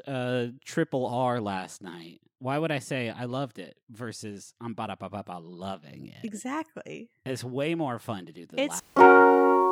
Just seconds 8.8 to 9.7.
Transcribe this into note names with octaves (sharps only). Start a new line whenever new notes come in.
C#4 F#4 A#4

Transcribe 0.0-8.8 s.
uh Triple R last night. Why would I say I loved it versus I'm ba da ba ba ba loving it? Exactly. It's way more fun to do the it's